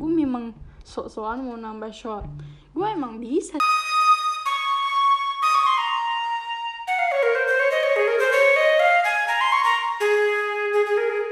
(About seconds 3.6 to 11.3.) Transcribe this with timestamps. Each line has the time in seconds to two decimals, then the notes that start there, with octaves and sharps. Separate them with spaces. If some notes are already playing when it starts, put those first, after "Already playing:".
Already playing: D#6
4.46 C#6
5.42 D#6
5.55 C#6
5.67 C6
5.78 A#5
6.87 F#5
6.99 F5
7.12 C#5
7.23 A#4
7.35 C5
7.47 C5
7.60 C#5
7.71 D#5
7.83 C#5
7.96 G#4
8.08 A#4
8.19 C5
8.32 C#5
8.56 D#5
8.80 F5
9.04 G#5
9.28 A#5
9.41 C6
9.52 C#6
9.64 A#5
10.00 G#4
10.73 G#4
10.86 G#4
10.97 A#4
11.10 G#4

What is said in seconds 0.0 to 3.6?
gue memang sok-sokan mau nambah shot. Gue emang bisa